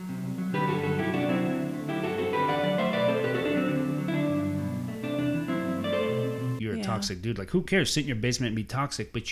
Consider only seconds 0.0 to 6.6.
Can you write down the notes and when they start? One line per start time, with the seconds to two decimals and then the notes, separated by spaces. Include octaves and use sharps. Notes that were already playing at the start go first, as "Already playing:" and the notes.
Already playing: F#3
0.09 C3
0.24 C2
0.38 F#3
0.53 D3 G4 B4
0.68 G2 F#4 A4
0.83 F#3 F#4 A4
0.99 C3 E4 G4
1.13 C2 D4 F#4
1.28 F#3 C4 E4
1.44 D3
1.59 D2
1.74 A3
1.88 F#3 E4 G4
2.03 G2 F#4 A4
2.18 C4 F#4 A4
2.33 D3 G4 B4
2.48 E2 D5 F#5
2.63 F#3 D5 F#5
2.78 A3 C5 E5
2.93 B2 B4 D5
3.08 C4 A4 C5
3.23 B2 G4 B4
3.34 F#4 A4
3.39 E2
3.45 D4
3.53 F#3 C4
3.69 D3
3.83 D2
3.98 F#3
4.08 E4
4.13 D3 D4
4.29 G2
4.43 F#3
4.58 B2
4.73 B1
4.88 A3
5.03 C3 D4
5.18 E2 D4
5.34 E3
5.48 F#3 C4 E4
5.63 G2
5.78 A3
5.84 D5
5.93 A3 A4 C5
6.08 B2
6.23 C4
6.38 B2